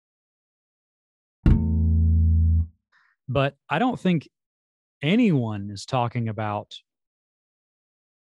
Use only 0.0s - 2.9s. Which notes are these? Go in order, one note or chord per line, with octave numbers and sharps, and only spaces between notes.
E2 A3